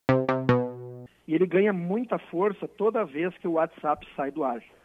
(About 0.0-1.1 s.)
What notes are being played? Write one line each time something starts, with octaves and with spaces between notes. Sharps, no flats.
C3
C3
B2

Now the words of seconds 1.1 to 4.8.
E ele ganha muita força toda vez que o WhatsApp sai do ar,